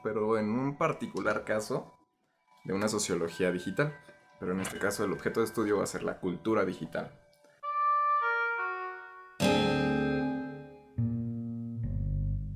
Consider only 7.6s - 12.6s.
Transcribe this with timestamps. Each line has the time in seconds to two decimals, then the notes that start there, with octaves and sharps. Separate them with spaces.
7.64 D5
8.22 A#4
8.58 F#4
9.40 D2 C4 G#4
10.98 A#2
11.83 G1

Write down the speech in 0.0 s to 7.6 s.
Pero en un particular caso, de una sociología digital. Pero en este caso, el objeto de estudio va a ser la cultura digital.